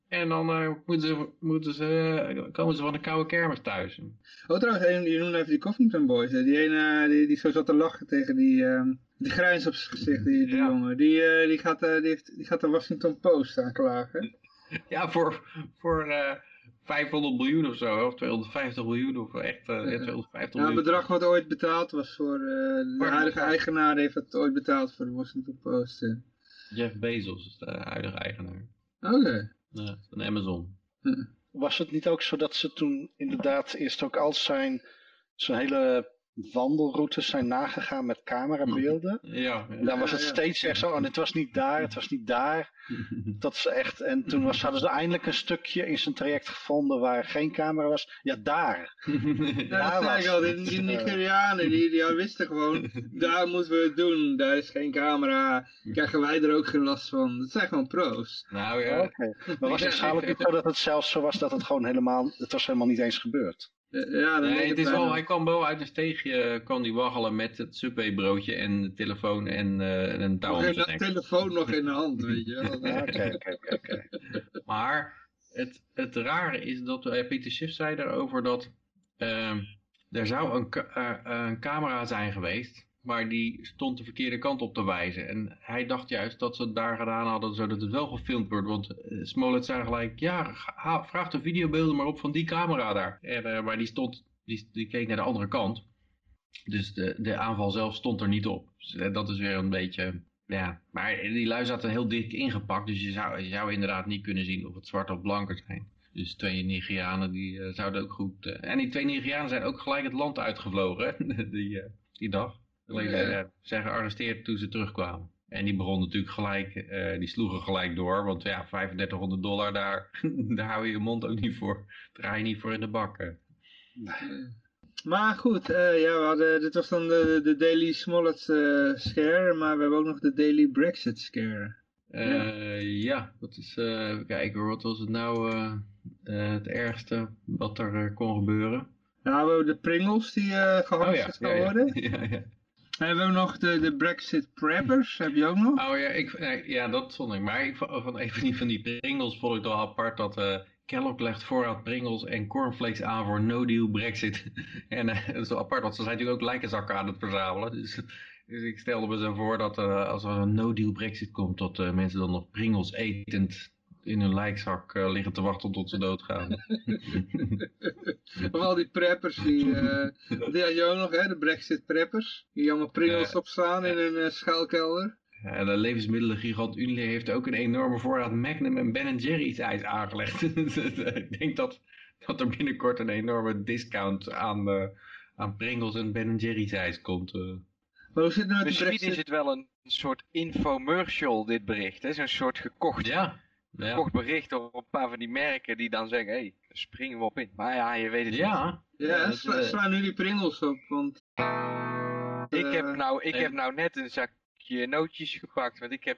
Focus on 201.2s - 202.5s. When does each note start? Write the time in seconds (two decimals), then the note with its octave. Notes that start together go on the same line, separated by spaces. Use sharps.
201.39 B2 E3 A3 D#4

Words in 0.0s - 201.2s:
En dan uh, moeten ze, moeten ze, uh, komen ze van een koude kermis thuis. Oh trouwens, je noemde even die Covington Boys. Hè? Die ene die, die zo zat te lachen tegen die, uh, die grijns op zijn gezicht, die, die ja. jongen. Die, die, gaat, die, heeft, die gaat de Washington Post aanklagen. Ja, voor, voor 500 miljoen of zo, of 250 miljoen, of echt uh, 250 miljoen. Ja, het bedrag wat ooit betaald was voor, de huidige eigenaar heeft het ooit betaald voor de Washington Post. Jeff Bezos is de huidige eigenaar. Oké. Okay. Ja, van Amazon. Was het niet ook zo dat ze toen inderdaad eerst ook al zijn, zijn hele wandelroutes zijn nagegaan met camerabeelden. Ja, En dan was het steeds echt zo, en het was niet daar, het was niet daar. Dat ze echt, en toen was, hadden ze eindelijk een stukje in zijn traject gevonden waar geen camera was. Ja, daar. Ja, dat zei ik al, die, die Nigerianen, die, die wisten gewoon, daar moeten we het doen, daar is geen camera, krijgen wij er ook geen last van. Dat zijn gewoon pro's. Nou ja. Oké, maar was het eigenlijk niet zo dat het zelfs zo was dat het gewoon helemaal, het was helemaal niet eens gebeurd? Ja, nee, het is wel, hij kwam wel uit een steegje, kon hij waggelen met het Subway broodje en de telefoon en uh, een touw. Nog de telefoon nog in de hand, weet je Oké, oké, oké. Maar het, het rare is dat uh, Pieter Schiff zei erover dat uh, er zou een, uh, een camera zijn geweest maar die stond de verkeerde kant op te wijzen. En hij dacht juist dat ze het daar gedaan hadden zodat het wel gefilmd wordt. Want uh, Smollett zei gelijk, ja, vraag de videobeelden maar op van die camera daar. En, uh, maar die, stond, die, die keek naar de andere kant. Dus de, de aanval zelf stond er niet op. Dus, uh, dat is weer een beetje... Ja, maar die lui zaten heel dik ingepakt. Dus je zou, je zou inderdaad niet kunnen zien of het zwart of blanker zijn. Dus twee Nigerianen die zouden ook goed... en die twee Nigerianen zijn ook gelijk het land uitgevlogen die, die dag. Alleen zijn gearresteerd toen ze terugkwamen. En die begon natuurlijk gelijk, uh, die sloegen gelijk door. Want ja, 3500 dollar, daar, daar hou je je mond ook niet voor. Draai je niet voor in de bakken. Maar goed, uh, ja, we hadden, dit was dan de, de Daily Smollett uh, scare. Maar we hebben ook nog de Daily Brexit scare. Ja. ja, dat is, even kijken wat was het nou het ergste wat er kon gebeuren? Nou, we hebben de Pringles die gehamsterd oh, ja, gaan worden. Ja, ja. Hebben we nog de, de Brexit preppers, heb je ook nog? Oh ja, ik, ja dat vond ik. Maar van even van die Pringles vond ik wel apart dat uh, Kellogg legt voorraad Pringles en cornflakes aan voor no deal Brexit. en uh, dat is wel apart, want ze zijn natuurlijk ook lijkenzakken aan het verzamelen. Dus, dus ik stelde me zo voor dat als er een no deal Brexit komt, dat mensen dan nog Pringles etend in hun lijkzak uh, liggen te wachten tot ze doodgaan. of al die preppers, die, uh, die had je ook nog, hè, de brexit preppers. Die allemaal pringels uh, opstaan in een schuilkelder. Ja, de levensmiddelengigant Unilever heeft ook een enorme voorraad Magnum en Ben Jerry's ijs aangelegd. ik denk dat, dat er binnenkort een enorme discount aan, uh, aan Pringles en Ben Jerry's ijs komt. Uh. Maar hoe zit het nou met Misschien is het wel een soort infomercial, dit bericht. hè? Zo'n soort gekocht, Ja, ja. gekocht bericht op een paar van die merken die dan zeggen, hé, hey, springen we op in. Maar ja, je weet het niet. ja. Ja, dat, sla, eh, slaan nu die pringels op, want...